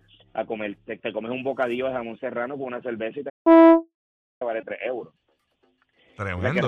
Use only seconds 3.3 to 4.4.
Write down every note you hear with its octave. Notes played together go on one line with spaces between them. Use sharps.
E4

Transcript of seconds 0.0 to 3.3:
a comer, te, te comes un bocadillo de jamón serrano con una cerveza y te